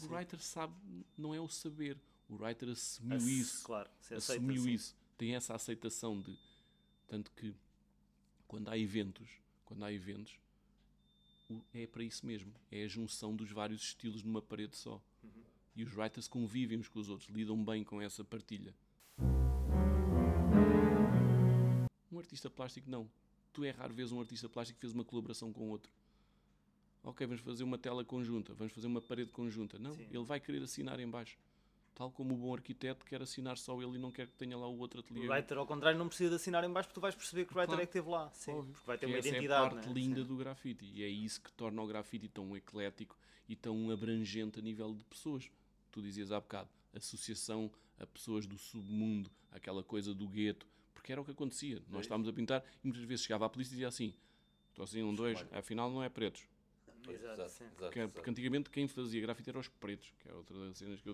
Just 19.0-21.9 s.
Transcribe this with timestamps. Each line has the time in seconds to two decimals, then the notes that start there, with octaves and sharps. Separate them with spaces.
19.19 C2
19.69 D2 F#3 G3
20.11 E2 F3
20.51 D3 G#3 A3 B3
21.09 B2 F#3